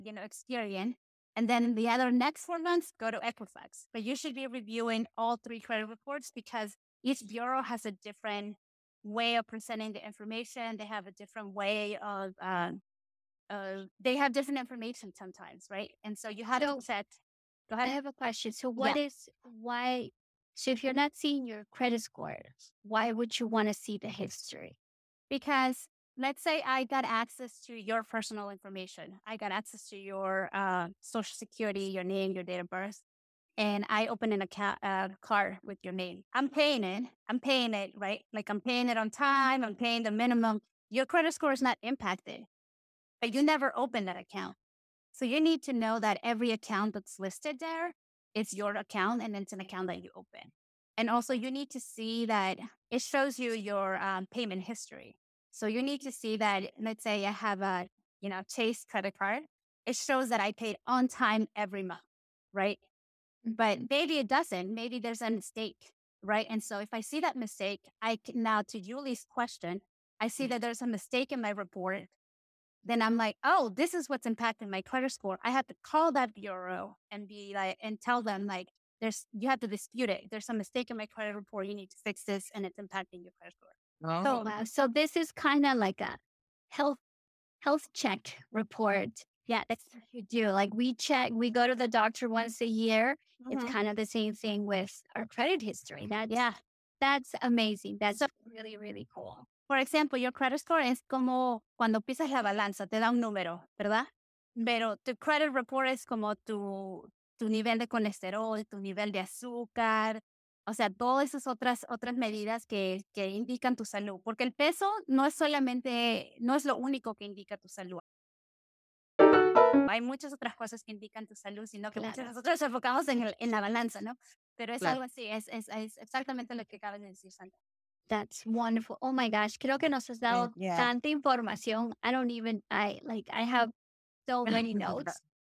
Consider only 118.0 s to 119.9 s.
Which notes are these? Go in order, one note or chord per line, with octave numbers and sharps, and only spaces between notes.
D#4 G4 A4 D5
F#4 A4 E6 F#6
A#4 B4 E5 A5 B5 E6
C#4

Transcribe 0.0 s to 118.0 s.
you know, Experian, and then the other next four months, go to Equifax. But you should be reviewing all three credit reports because each bureau has a different way of presenting the information. They have a different way of, uh, uh, they have different information sometimes, right? And so you have So- to set. Go I have a question. So what is why so if you're not seeing your credit score, why would you want to see the history? because let's say I got access to your personal information. I got access to your uh, social security, your name, your date of birth, and I open an account uh, card with your name. I'm paying it. I'm paying it, right? Like I'm paying it on time. I'm paying the minimum. Your credit score is not impacted, but you never opened that account. So you need to know that every account that's listed there is your account and it's an account that you open. And also, you need to see that it shows you your um, payment history. So you need to see that, let's say I have a, you know, Chase credit card. It shows that I paid on time every month, right? But mm-hmm. maybe it doesn't. Maybe there's a mistake, right? And so if I see that mistake, I can now, to Julie's question, I see mm-hmm. that there's a mistake in my report. Then I'm like, oh, this is what's impacting my credit score. I have to call that bureau and be like, and tell them like, there's, you have to dispute it. There's a mistake in my credit report. You need to fix this, and it's impacting your credit score. Oh. So wow. So this is kind of like a health health check report. Yeah, That's what you do. Like we check, we go to the doctor once a year. It's Mhm. kind of the same thing with our credit history. That's yeah. that's amazing. That's So- really, really cool. Por ejemplo, your credit score es como cuando pisas la balanza, te da un número, ¿verdad? Pero tu credit report es como tu, tu nivel de colesterol, tu nivel de azúcar, o sea, todas esas otras, otras medidas que, que indican tu salud. Porque el peso no es solamente, no es lo único que indica tu salud.